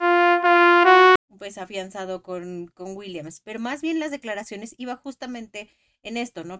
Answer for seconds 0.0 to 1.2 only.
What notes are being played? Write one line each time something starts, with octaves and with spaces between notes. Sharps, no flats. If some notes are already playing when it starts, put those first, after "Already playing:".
Already playing: F4
F4
F#4